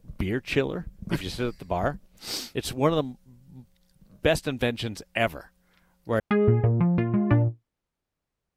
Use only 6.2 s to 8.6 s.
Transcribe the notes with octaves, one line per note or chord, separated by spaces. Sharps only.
G#3 G#4
A#2
A#2
F3
A#2 F4
G#3
A#2 D4